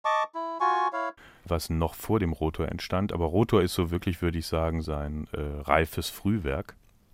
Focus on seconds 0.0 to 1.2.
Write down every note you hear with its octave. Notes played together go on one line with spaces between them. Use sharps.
D#5 A5 C#6 D6
E4
F4 F#4 G#5 C#6
E4 C#5 F5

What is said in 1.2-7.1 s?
was noch vor dem Rotor entstand. Aber Rotor ist so wirklich, würde ich sagen, sein äh, reifes Frühwerk.